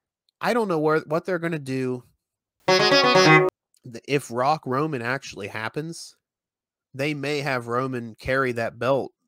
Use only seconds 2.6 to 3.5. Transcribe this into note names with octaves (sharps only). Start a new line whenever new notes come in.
F#3
G#3
C#4
B3
F#3
D#3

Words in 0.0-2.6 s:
I don't know where what they're going to do